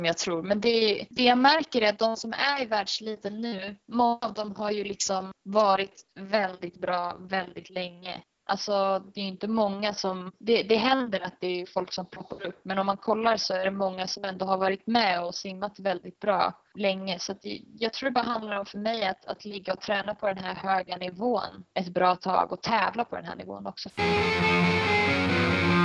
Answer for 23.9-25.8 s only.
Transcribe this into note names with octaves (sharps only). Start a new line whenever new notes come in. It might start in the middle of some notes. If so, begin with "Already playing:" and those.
F2 G#4
F2 A4
F2
A4
F3
F#2 A4
F#2
G#4
F#2
C#4
F#2
F3 B3
F#2
C#4
F3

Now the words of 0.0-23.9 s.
jag tror. Men det, det jag märker är att de som är i världseliten nu, många av dem har ju liksom varit väldigt bra väldigt länge. Alltså det är inte många som, det, det händer att det är folk som ploppar upp men om man kollar så är det många som ändå har varit med och simmat väldigt bra länge. Så det, jag tror det bara handlar om för mig att, att ligga och träna på den här höga nivån ett bra tag och tävla på den här nivån också